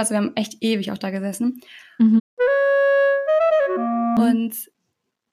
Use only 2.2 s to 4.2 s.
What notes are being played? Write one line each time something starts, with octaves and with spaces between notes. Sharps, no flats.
B4
C#5
D#5
E5
D#5
C#5
F#4
A#3